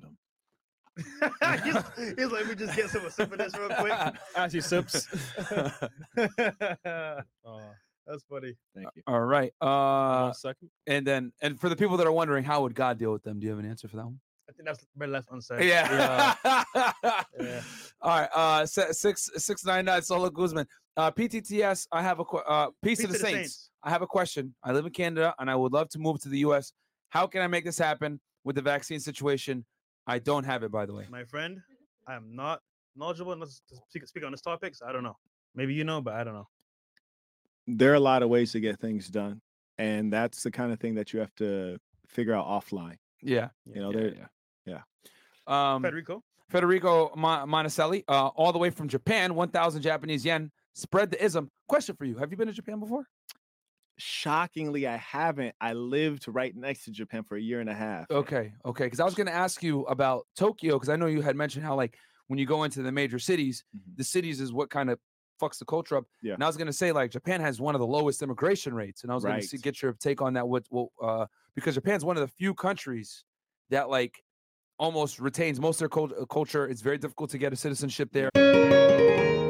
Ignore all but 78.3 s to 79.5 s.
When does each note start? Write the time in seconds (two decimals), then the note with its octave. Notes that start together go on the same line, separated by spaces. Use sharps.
78.35 C#4 C#5
78.53 A#4
78.63 C#3
78.71 C#5
78.88 G#3 C#5
78.98 A#4
79.08 G#4
79.15 D#2 A#4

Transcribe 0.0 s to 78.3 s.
them. he's, he's like, we just get some sip of this real quick. As he sips. oh, that's funny. Thank you. All right. Uh, One second. and then, and for the people that are wondering, how would God deal with them? Do you have an answer for that one? I think that's better left unsaid. Yeah. Yeah. All right. Uh, se- six six nine nine Solo Guzman. Uh, PTTS. I have a qu- uh, peace, to the Saints. I have a question. I live in Canada and I would love to move to the U.S. How can I make this happen with the vaccine situation? I don't have it, by the way. My friend, I am not knowledgeable enough to speak, speak on this topic, so I don't know. Maybe you know, but I don't know. There are a lot of ways to get things done. And that's the kind of thing that you have to figure out offline. Yeah. You know, yeah, there, yeah. Um, Federico, Federico Mon- Monticelli, uh, all the way from Japan, 1,000 Japanese yen. Spread the ism. Question for you: Have you been to Japan before? shockingly, I haven't. I lived right next to Japan for a year and a half. Okay, okay. Because I was going to ask you about Tokyo because I know you had mentioned how like when you go into the major cities, Mhm. the cities is what kind of fucks the culture up. Yeah. And I was going to say like Japan has one of the lowest immigration rates, and I was going Right. to get your take on that. What, what, uh, because Japan's one of the few countries that like almost retains most of their cult- culture. It's very difficult to get a citizenship there.